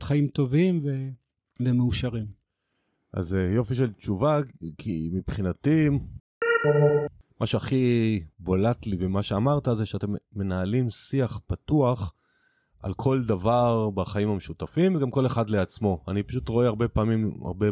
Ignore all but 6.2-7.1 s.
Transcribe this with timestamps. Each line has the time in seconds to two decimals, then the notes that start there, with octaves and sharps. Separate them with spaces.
6.42 A#4
6.64 D3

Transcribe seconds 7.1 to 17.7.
מה שהכי בולט לי במה שאמרת זה שאתם מנהלים שיח פתוח על כל דבר בחיים המשותפים וגם כל אחד לעצמו אני פשוט רואה הרבה פעמים הרבה